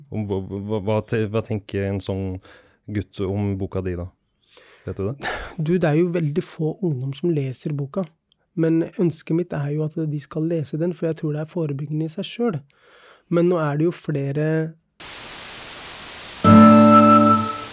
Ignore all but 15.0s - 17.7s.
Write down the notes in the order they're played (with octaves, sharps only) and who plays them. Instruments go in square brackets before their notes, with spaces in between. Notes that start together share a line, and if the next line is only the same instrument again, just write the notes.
[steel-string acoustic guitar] A2 D4 [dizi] E6